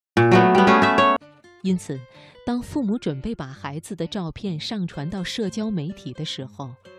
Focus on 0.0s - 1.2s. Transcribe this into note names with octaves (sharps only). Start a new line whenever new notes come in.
A#2
F#3 A3 B3
G3 B3
A3 C#4 G#4
A3 E5
C#5